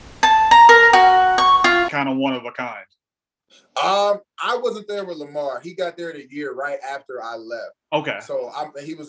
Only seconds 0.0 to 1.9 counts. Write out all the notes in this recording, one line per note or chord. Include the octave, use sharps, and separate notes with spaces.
A5
A#5
A#4
F#4
C#6
F4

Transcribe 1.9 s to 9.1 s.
kind of one of a kind? Um, I wasn't there with Lamar. He got there the year right after I left. Okay. So I'm, he was